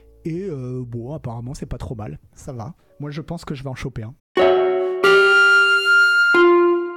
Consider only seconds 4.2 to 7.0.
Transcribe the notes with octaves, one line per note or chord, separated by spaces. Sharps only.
F#4 C#5 E5
G4 F6
F4